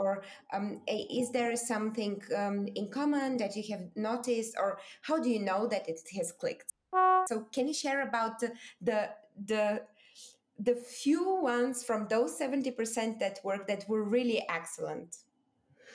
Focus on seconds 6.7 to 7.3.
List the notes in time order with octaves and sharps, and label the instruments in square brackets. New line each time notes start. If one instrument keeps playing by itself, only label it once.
[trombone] F#4